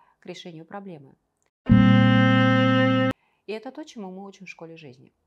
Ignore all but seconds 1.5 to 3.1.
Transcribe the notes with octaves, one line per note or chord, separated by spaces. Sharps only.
A#2 G3 A#3 C4